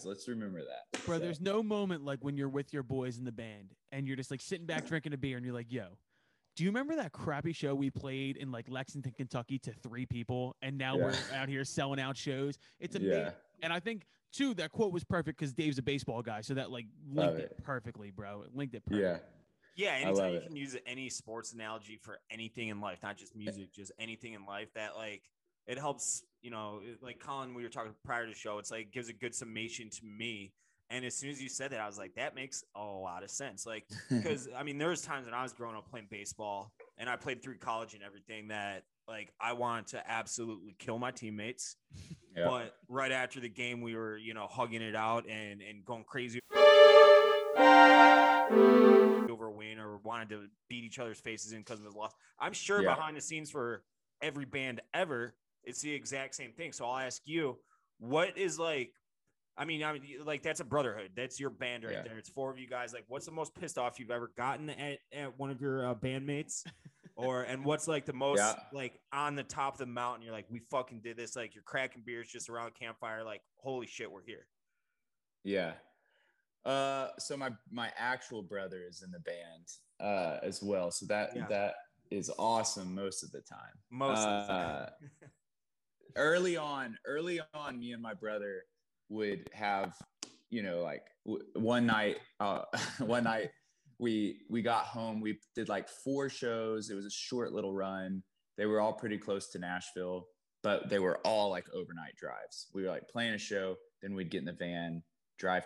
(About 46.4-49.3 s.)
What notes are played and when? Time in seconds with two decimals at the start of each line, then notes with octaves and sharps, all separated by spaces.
46.53 G#4 A4 D5
47.57 D4 C5 F5 G5 A#5
48.49 A3 B3 G4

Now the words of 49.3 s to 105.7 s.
over a win or wanted to beat each other's faces in because of the loss. I'm sure Yeah. behind the scenes for every band ever, it's the exact same thing. So I'll ask you, what is like I mean, I mean, like that's a brotherhood. That's your band right Yeah. there. It's four of you guys. Like, what's the most pissed off you've ever gotten at, at one of your uh, bandmates? Or and what's like the most Yeah. like on the top of the mountain? You're like, we fucking did this. Like, you're cracking beers just around the campfire. Like, holy shit, we're here. Yeah. Uh, so my my actual brother is in the band uh, as well. So that Yeah. that is awesome most of the time. Most of the Uh, early on, early on, me and my brother would have, you know, like w- one night, uh, one night we we got home. We did like four shows. It was a short little run. They were all pretty close to Nashville, but they were all like overnight drives. We were like playing a show, then we'd get in the van, drive